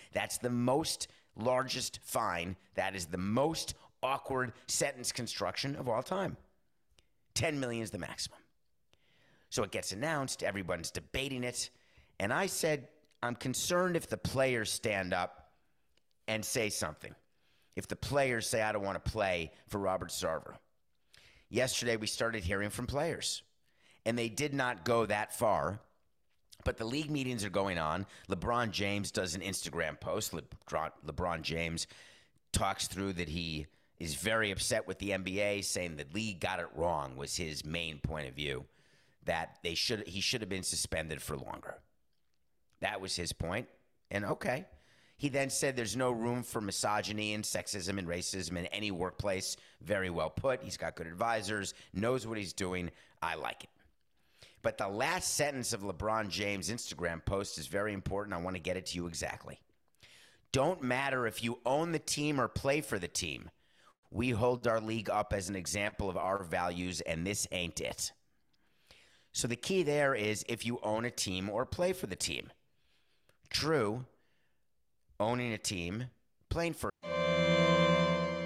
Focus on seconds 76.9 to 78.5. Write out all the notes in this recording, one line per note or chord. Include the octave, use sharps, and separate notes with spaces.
E2 E3 F3 C5 D5 C6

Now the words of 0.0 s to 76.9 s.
That's the most largest fine. That is the most awkward sentence construction of all time. 10 million is the maximum. So it gets announced, everyone's debating it, and I said I'm concerned if the players stand up and say something. If the players say I don't want to play for Robert Sarver yesterday we started hearing from players, and they did not go that far. But the league meetings are going on. LeBron James does an Instagram post. LeBron, LeBron James talks through that he is very upset with the NBA, saying the league got it wrong was his main point of view. That they should he should have been suspended for longer. That was his point. And okay, he then said there's no room for misogyny and sexism and racism in any workplace. Very well put. He's got good advisors, knows what he's doing. I like it. But the last sentence of LeBron James' Instagram post is very important. I want to get it to you exactly. Don't matter if you own the team or play for the team. We hold our league up as an example of our values, and this ain't it. So the key there is if you own a team or play for the team. True, owning a team, playing for